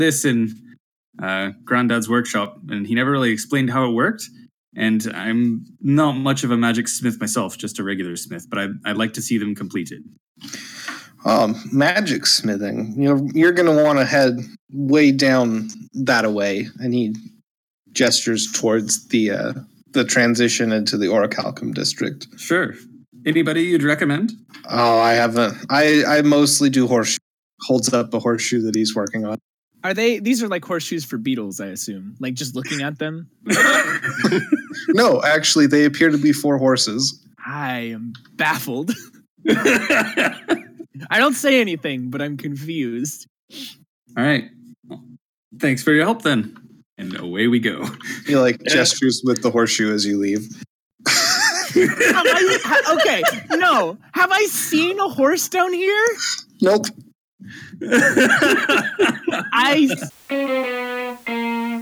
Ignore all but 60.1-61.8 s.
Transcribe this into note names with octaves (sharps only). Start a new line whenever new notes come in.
C#4
C4
B3
A#3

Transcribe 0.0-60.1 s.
this in uh, Granddad's workshop, and he never really explained how it worked. And I'm not much of a magic smith myself, just a regular smith, but I'd, I'd like to see them completed. Um, magic smithing. You know, you're going to want to head way down that away, and he gestures towards the uh, the transition into the Orichalcum district. Sure. Anybody you'd recommend? Oh, I haven't. I I mostly do horseshoe. Holds up a horseshoe that he's working on. Are they? These are like horseshoes for beetles, I assume. Like just looking at them. No, actually, they appear to be four horses. I am baffled. I don't say anything, but I'm confused. All right. Thanks for your help then. And away we go. He like gestures with the horseshoe as you leave. Have I- ha- okay, no. Have I seen a horse down here? nope. I